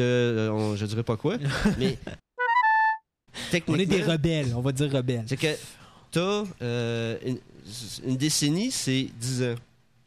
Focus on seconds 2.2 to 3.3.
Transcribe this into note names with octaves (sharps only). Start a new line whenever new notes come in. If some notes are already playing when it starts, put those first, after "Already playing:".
B4
A#5
B5
A5